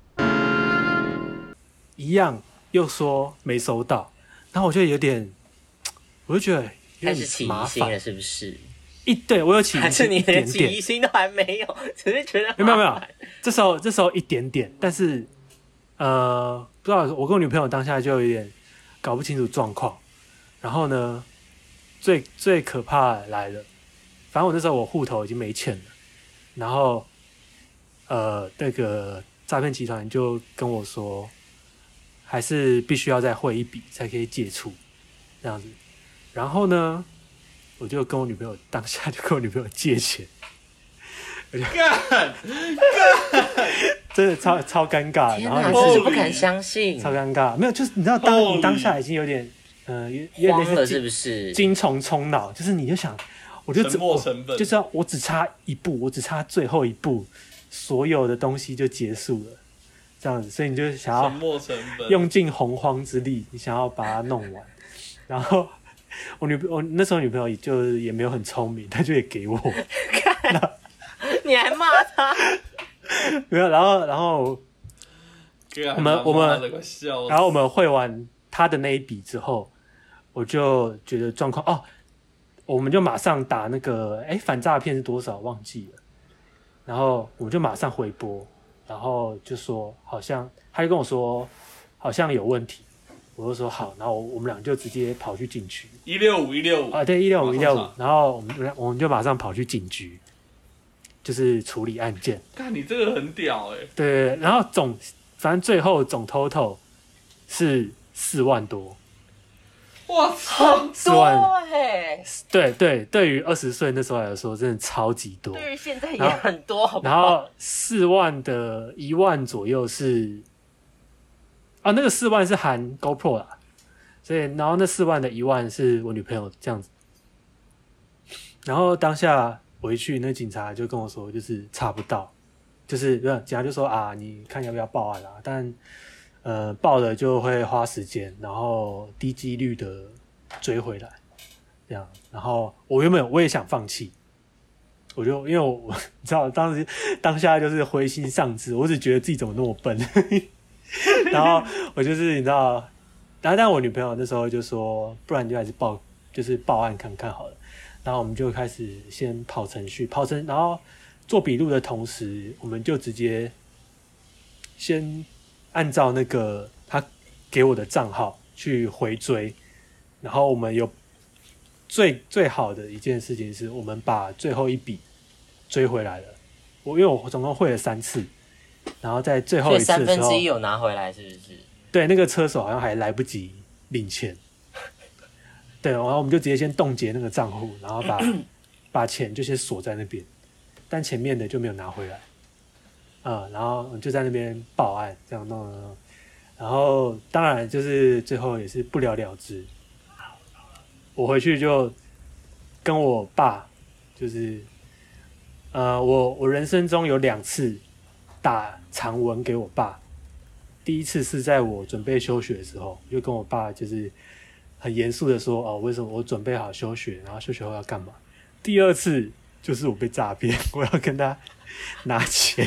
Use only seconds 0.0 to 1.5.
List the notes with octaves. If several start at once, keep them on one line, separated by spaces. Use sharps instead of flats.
E1 C#3 A3 E4 F4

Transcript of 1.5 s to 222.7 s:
一样又说没收到，然后我就有点，我就觉得有开始起点麻烦疑心了，。是不是？一对我有起疑还是心一点你连起疑，心都还没有，只是觉得没有没有没有，这时候这时候一点点，但是呃，不知道我跟我女朋友当下就有点搞不清楚状况，然后呢，最最可怕的来了，反正我那时候我户头已经没钱了，然后呃，那个诈骗集团就跟我说，还是必须要再汇一笔才可以解除这样子，然后呢，我就跟我女朋友当下就跟我女朋友借钱。干真的超超尴尬，天哪，然后也真是是不敢相信，超尴尬。没有，就是你知道当你当下已经有点，呃，有有慌了是点类似不是？精虫冲脑，就是你就想，我就只沉没成本就知道我只差一步，我只差最后一步，所有的东西就结束了，这样子，所以你就想要沉没成本，用尽洪荒之力，你想要把它弄完。然后我女我那时候女朋友也就也没有很聪明，她就也给我，你还骂他？没有，然后然后我们我们然后我们会完他的那一笔之后，我就觉得状况哦，我们就马上打那个哎反诈骗是多少忘记了，然后我们就马上回拨，然后就说好像他就跟我说好像有问题，我就说好，然后我们俩就直接跑去警局。一六五一六五。啊，对一六五一六五。然后我们我们就马上跑去警局，就是处理案件。看你这个很屌哎，对，然后总 反正最后总 total 是四万多。我操！多哎，对对，对于二十岁那时候来说，真的超级多。对于现在也很多，好不然？后四万的一万左右是 啊，那个四万是含 GoPro 啦，所以然后那四万的一万是我女朋友这样子。然后当下回去，那警察就跟我说，就是查不到，就是呃警察就说啊，你看要不要报案啊？但呃报了就会花时间，然后低几率的追回来，这样。然后我原本我也想放弃，我就因为我 你知道当时当下就是灰心丧志，我只觉得自己怎么那么笨，然后我就是你知道，然后但我女朋友那时候就说，不然就还是报就是报案看看好了。然后我们就开始先跑程序，跑程，然后做笔录的同时，我们就直接先按照那个他给我的账号去回追，然后我们有最最好的一件事情是我们把最后一笔追回来了。我因为我总共汇了三次，然后在最后一次的时候三分之一，有拿回来，是不是？对那个车手好像还来不及领钱，对，然后我们就直接先冻结那个账户，然后把把钱就先锁在那边，但前面的就没有拿回来，啊、然后就在那边报案，这样弄弄弄，然后当然就是最后也是不了了之，我回去就跟我爸，就是呃，我我人生中有两次打长文给我爸。第一次是在我准备休学的时候，就跟我爸就是很严肃的说：“哦，为什么我准备好休学，然后休学后要干嘛？”第二次就是我被诈骗， 我要跟他拿钱。